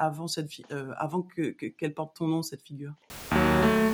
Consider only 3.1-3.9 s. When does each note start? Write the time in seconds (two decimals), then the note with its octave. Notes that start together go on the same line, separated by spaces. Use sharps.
3.31 D#2 F#3
3.63 A3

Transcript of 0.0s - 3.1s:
avant cette euh, avant que qu'elle porte ton nom cette figure?